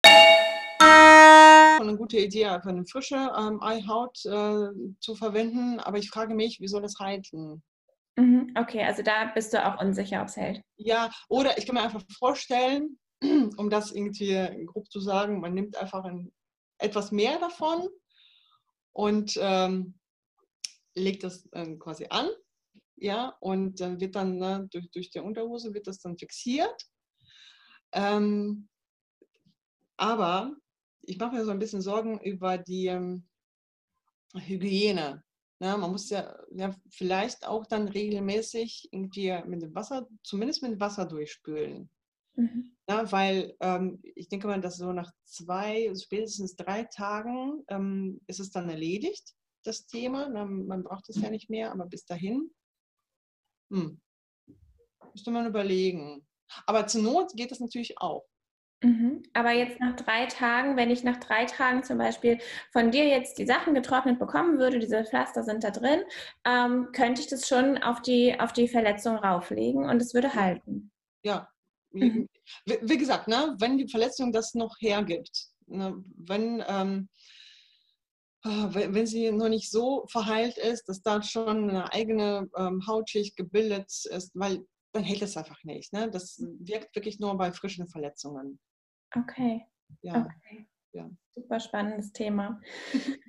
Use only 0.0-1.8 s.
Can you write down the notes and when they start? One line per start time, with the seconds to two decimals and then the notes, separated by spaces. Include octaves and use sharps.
0.04 E5 G#5 F7
0.80 D#4 E6 G6